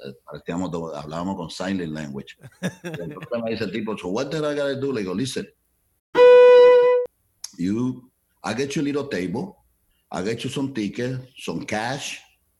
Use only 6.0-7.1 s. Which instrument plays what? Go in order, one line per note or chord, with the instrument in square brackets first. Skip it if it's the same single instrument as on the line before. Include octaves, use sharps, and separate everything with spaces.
[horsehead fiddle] B4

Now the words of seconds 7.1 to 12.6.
you, I get you a little table, I get you some tickets, some cash,